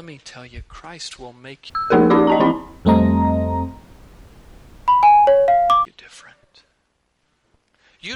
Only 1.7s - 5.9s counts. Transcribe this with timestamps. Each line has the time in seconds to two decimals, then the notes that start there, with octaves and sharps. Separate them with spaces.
1.75 E6
1.90 F3 A#3 D#4 G#4 A#4
2.10 C#4 D#4 G4 D5 D6
2.27 D#5 A5 A#5
2.40 E3 C4 E4 B5
2.85 F2 G3 A3 C4 D#5 A#5
4.88 B5
5.03 G#5
5.27 C#5
5.48 F5
5.70 D6